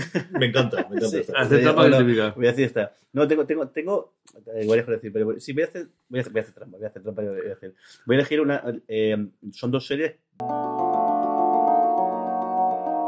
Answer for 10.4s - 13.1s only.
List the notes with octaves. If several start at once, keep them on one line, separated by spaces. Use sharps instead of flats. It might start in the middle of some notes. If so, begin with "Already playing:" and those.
Already playing: B2 A3
D4
F#4
F3
A3
D4
F#4
F3
A#3
D#4
F#4
F#3
A#3
D#4
F#4
F#3
A#3
D#4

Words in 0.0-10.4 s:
Me encanta, me encanta. Sí. Hacer trampa Voy a- científica. Voy a decir esta. No, tengo, tengo, tengo. eh, Igual es por decir, pero sí, voy a hacer, voy a hacer, voy a hacer trampa, voy a hacer trampa, voy a hacer. Voy a elegir una. eh, son dos series